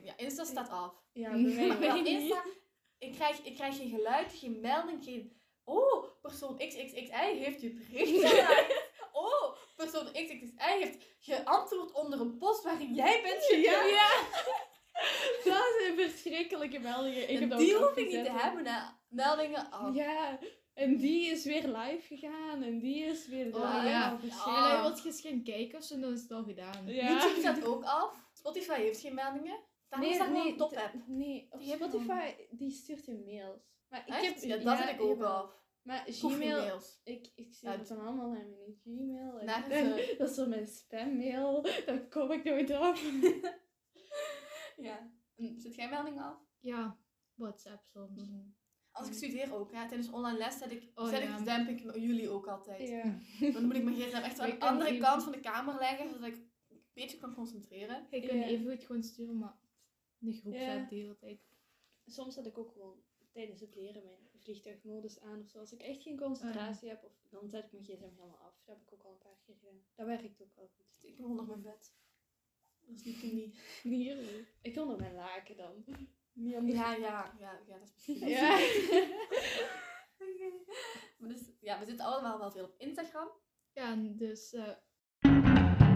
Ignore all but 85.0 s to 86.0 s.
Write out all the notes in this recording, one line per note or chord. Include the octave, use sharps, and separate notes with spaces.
G1 D2 C#4
D#1 B1 F#2 C4
F2
A2 D3 F#3 G3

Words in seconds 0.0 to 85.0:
Ja, Insta staat af. Ja, Maar wel. Insta, ik krijg, ik krijg geen geluid, geen melding, geen, oh, persoon XXXI heeft je bericht. Oh, persoon XXXI heeft geantwoord onder een post waarin jij bent gegaan. Ja. Dat zijn verschrikkelijke meldingen. Ik heb En die hoef ik niet te hebben, hè. Meldingen af. Ja, en die is weer live gegaan en die is weer live. Oh, ja. En hij eens gaan kijken of zo, dan is het al gedaan. Ja. YouTube staat ook af. Spotify heeft geen meldingen. Daarom is dat gewoon een top-app. Nee, op Die Spotify die stuurt je mails. Maar ik Echt? heb, ja, dat zet ik ook af. Maar geen Gmail, ik, ik Ja, het dan allemaal naar mijn Gmail. En en dat is zo mijn spammail. Daar kom ik nooit op. Ja. En zet jij meldingen af? Ja, WhatsApp soms. Als ik studeer ook, hè. tijdens online les zet ik, Oh, zet ja. ik demp ik jullie ook altijd. Ja. Dan moet ik mijn gsm echt aan de andere even- kant van de kamer leggen, zodat ik een beetje kan concentreren. Je kunt Ja. even goed gewoon sturen, maar de groep zet de hele tijd. Soms zet ik ook gewoon tijdens het leren mijn vliegtuigmodus aan of zo. Als ik echt geen concentratie heb, of, dan zet ik mijn gsm helemaal af. Dat heb ik ook al een paar keer gedaan. Dat werkt ook wel goed. Ik ben onder mijn bed. Dat is niet niet. Hier. Ik onder mijn laken dan. Niet. Ja, ja, ja, ja, dat is misschien. Ja. Maar dus, ja, we zitten allemaal wel veel op Instagram. Ja, en dus eh,